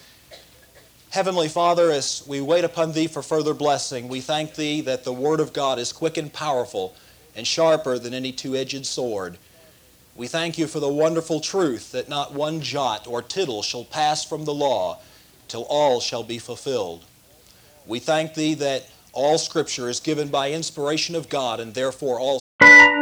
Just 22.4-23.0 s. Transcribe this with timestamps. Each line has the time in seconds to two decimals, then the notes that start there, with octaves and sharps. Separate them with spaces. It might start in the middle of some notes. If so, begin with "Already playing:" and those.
22.61 D4 B4 B5
22.80 A#5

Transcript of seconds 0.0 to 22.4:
Heavenly Father, as we wait upon Thee for further blessing, we thank Thee that the Word of God is quick and powerful and sharper than any two edged sword we thank you for the wonderful truth that not one jot or tittle shall pass from the law till all shall be fulfilled. We thank thee that all Scripture is given by inspiration of God, and therefore all